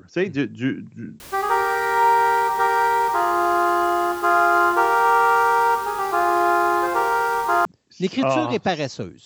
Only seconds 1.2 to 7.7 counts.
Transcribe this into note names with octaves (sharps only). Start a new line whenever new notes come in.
G4
G#4
G4 A#4
G4 A#4
F4 G#4
F4 G#4
G4 A#4
G#4
G4
F4 G#4
C5
G4 A#4
F4 G#4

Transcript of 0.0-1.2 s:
C'est du,